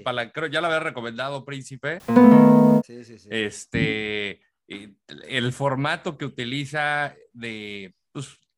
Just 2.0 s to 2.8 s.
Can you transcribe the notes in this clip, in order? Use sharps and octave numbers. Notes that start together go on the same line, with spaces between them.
A#2
B3
A3
D#3